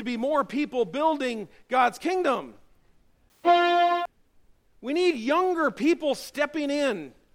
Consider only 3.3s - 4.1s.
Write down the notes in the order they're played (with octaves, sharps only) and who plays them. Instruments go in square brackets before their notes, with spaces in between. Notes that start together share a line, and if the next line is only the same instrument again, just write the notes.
[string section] F4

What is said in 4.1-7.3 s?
We need younger people stepping in